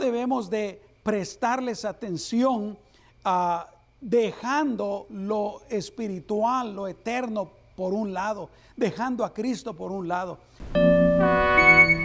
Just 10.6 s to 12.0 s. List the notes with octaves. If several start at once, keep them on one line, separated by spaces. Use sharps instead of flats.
F3 A#3 C4 D5
B3 F#4
E3 E4 C#7